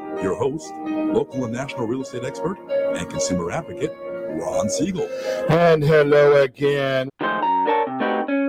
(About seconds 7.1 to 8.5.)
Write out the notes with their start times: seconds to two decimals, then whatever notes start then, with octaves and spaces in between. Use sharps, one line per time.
7.21 D#3 F3 G#3 A3 C5
7.42 F#2 A#5
7.66 D3 D4 A#4 C#5 A5
7.87 C3
8.00 A3 C4 D#4 F#4 G4 B4
8.28 C#4